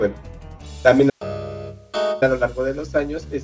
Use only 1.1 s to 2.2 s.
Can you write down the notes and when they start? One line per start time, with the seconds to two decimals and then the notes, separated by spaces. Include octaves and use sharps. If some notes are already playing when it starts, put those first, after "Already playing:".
1.22 C#2 G2
1.94 G#3 A3 D#4 F#4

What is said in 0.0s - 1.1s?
bueno, también